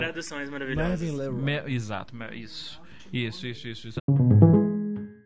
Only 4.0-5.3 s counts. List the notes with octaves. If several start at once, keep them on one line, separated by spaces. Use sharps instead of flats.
C#3
B2
G#2
E3
G#3